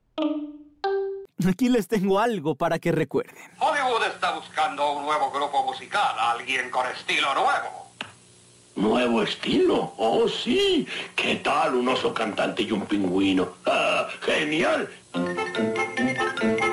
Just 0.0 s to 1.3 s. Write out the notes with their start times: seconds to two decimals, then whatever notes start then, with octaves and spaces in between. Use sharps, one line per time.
0.18 D#4
0.22 D4
0.84 G4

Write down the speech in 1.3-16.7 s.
aquí les tengo algo para que recuerden. Hollywood está buscando un nuevo grupo musical, alguien con estilo nuevo. ¿Nuevo estilo? Oh, sí. ¿Qué tal un oso cantante y un pingüino? ¡Ah, genial!